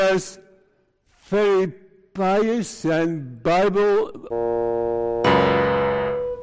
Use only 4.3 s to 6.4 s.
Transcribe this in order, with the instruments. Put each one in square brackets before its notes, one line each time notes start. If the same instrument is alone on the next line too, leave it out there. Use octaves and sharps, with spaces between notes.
[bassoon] A#2
[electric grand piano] C#2 F#2 [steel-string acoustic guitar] B4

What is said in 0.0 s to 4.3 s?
as very pious and Bible